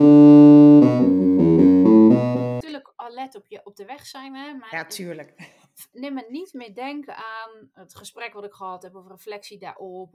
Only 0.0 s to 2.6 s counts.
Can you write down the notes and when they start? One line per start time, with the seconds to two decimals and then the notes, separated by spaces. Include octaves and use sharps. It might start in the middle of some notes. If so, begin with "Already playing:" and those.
Already playing: D3
0.81 B2
1.01 F#2
1.20 F#2
1.39 E2
1.58 F#2
1.84 A2
2.10 B2
2.36 B2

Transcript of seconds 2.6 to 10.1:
natuurlijk al let op, je, op de weg zijn, hè, maar ja, tuurlijk. neem me niet meer denken aan het gesprek wat ik gehad heb, of reflectie daarop,